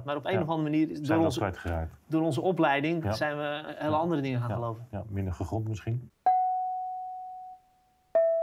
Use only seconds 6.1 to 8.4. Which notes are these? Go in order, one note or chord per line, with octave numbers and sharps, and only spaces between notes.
F#5
E5